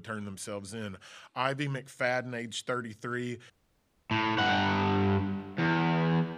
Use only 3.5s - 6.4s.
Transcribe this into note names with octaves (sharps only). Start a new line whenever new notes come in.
A2
G2 F#5
E2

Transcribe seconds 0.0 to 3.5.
turned themselves in. Ivy McFadden, age 33,